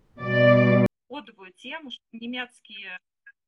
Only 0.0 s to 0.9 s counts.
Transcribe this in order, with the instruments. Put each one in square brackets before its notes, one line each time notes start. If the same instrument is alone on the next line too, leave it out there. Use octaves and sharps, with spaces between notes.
[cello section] B2 G3 D5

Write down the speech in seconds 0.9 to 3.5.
кодовую тему, что немецкие